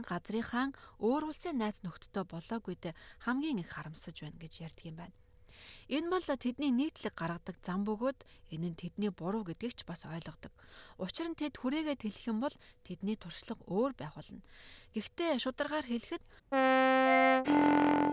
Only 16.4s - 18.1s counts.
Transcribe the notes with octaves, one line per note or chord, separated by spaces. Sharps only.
C4
F5
F1 D4